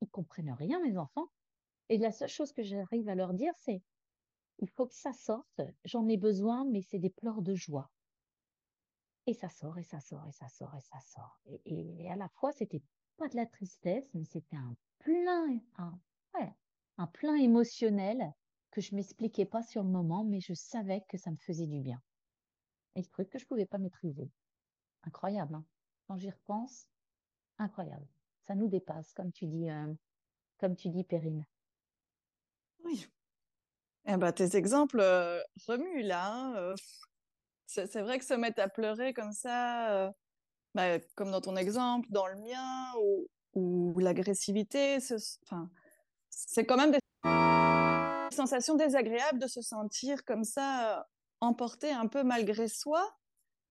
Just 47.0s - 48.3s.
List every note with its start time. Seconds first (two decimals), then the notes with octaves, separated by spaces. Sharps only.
47.24 E2 C#4 E4 A#4 E5 A#5 D6